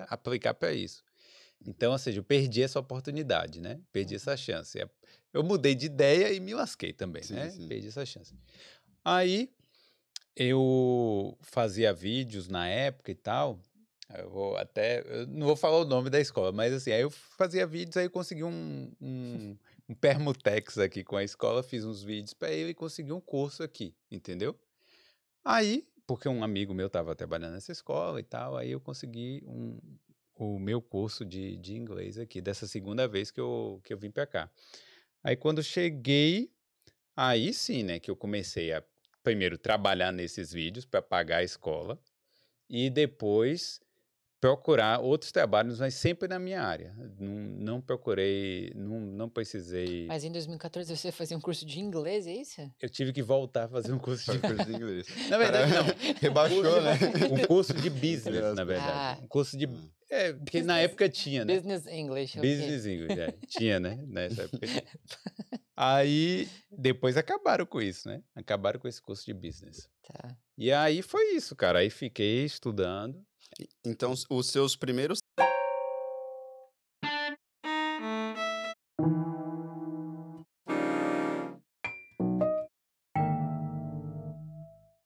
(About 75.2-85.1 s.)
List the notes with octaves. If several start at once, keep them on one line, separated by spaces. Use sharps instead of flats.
C5 C#5 G5 A#5
D4
D#4
A3
E5
D#3 E3
C#3 F3 G3 A#3 D4 D#4
D7
B1
D#5
G#1 G#2 D3 D#3 A#3 E5 G5